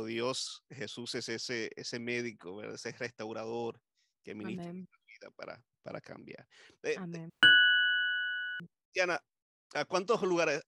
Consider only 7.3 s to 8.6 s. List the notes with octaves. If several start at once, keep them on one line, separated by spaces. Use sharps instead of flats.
F#6 G#6 F#7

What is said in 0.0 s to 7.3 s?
Dios, Jesús es ese, ese médico, ¿verdad? ese restaurador que ministra la vida para, para cambiar. Eh,